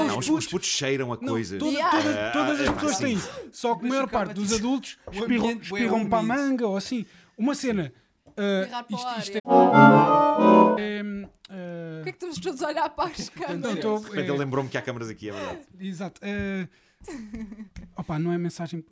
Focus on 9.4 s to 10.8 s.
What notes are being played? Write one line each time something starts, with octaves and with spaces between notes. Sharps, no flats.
F#3 A#3 B3 C#4
C#3 A3 D4 A4 F5
D3 E3 D4 C5
D4 D#5
F#3 G3 A3 C4 D#4 B4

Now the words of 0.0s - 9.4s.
Não, os, os putos cheiram a Não, coisas. toda- Yeah. toda- todas Ah, as é, pessoas têm isso. Só que a maior parte dos tipo- adultos espirram, espirram para a manga ou assim. Uma cena. ah, Espirrar para o isto, ar, isto é.